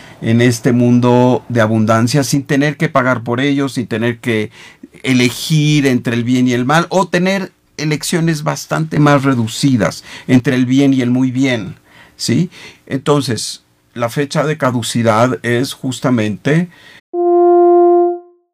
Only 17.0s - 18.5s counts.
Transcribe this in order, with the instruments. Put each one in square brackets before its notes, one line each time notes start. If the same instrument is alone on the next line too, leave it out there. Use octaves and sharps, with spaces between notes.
[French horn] F4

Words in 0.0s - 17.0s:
en este mundo de abundancia sin tener que pagar por ello, sin tener que elegir entre el bien y el mal, o tener elecciones bastante más reducidas entre el bien y el muy bien. ¿sí? Entonces, la fecha de caducidad es justamente